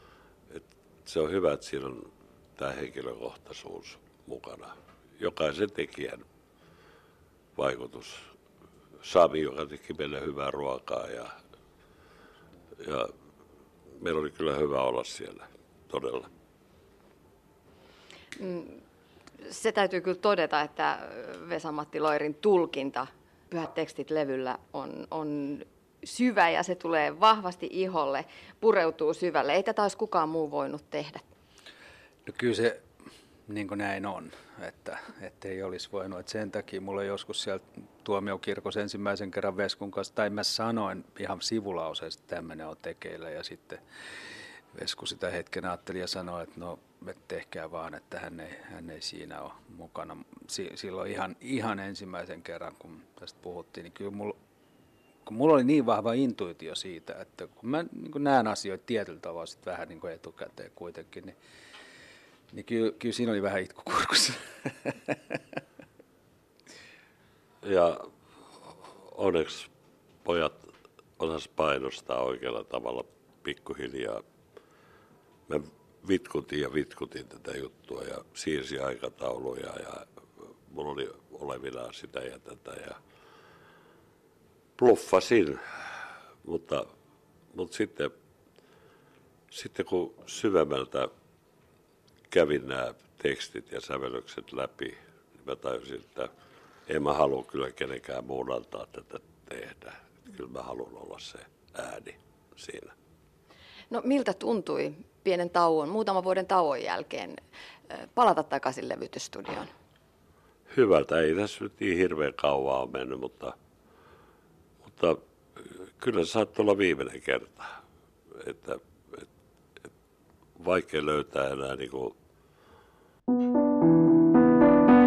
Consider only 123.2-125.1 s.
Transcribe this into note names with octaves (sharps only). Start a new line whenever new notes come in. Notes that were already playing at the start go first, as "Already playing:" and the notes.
B3
D4
E3
E3
B3
D4
B3